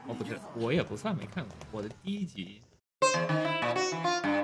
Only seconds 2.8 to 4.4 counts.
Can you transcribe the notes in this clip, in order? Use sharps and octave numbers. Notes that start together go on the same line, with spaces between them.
C5
E2
D#3
E4
A#2
F#4
E3
F4
G2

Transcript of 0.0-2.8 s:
哦，不是，我也不算没看过。我的第一集